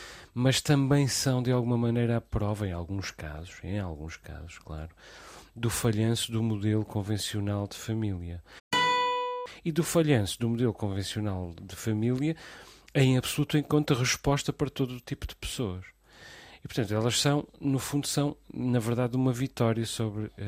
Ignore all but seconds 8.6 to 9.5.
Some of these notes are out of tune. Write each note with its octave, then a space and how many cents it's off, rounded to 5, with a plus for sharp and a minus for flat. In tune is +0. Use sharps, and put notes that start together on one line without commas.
B4 +5